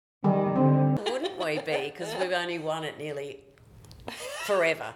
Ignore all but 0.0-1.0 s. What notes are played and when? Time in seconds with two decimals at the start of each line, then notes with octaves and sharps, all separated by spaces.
0.24 D#3 G3
0.55 D3 C4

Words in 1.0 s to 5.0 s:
wouldn't we be? Because we've only won it nearly forever.